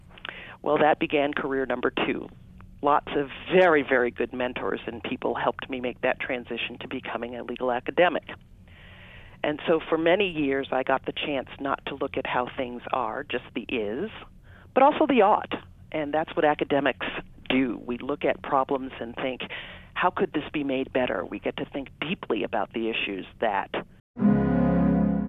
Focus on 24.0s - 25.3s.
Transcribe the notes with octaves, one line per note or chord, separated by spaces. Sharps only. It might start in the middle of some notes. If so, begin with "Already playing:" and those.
C#2 C#3 F3 G#3 B3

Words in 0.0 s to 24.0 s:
Well, that began career number two. Lots of very, very good mentors and people helped me make that transition to becoming a legal academic. And so for many years, I got the chance not to look at how things are, just the is, but also the ought. And that's what academics do. We look at problems and think, how could this be made better? We get to think deeply about the issues that